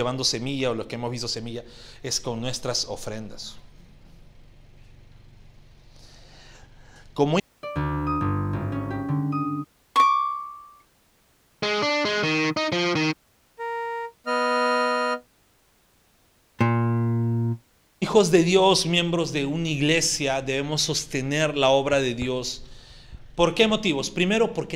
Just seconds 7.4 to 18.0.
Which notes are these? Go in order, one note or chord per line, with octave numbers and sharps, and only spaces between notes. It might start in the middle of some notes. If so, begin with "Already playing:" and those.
D5
D2
D#6
G1
G#1
C#4
G4
D3
D#6
C#6 D6
G#3
D4
G#3
D#3
D#4
F3
D#3
A#4
B3 D#5 F6
A#2